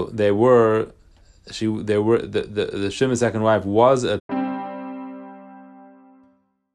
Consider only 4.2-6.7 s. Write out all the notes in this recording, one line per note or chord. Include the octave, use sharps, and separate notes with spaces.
G3 C4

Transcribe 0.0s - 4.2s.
they were, she, they were the the, the Shimon's second wife was at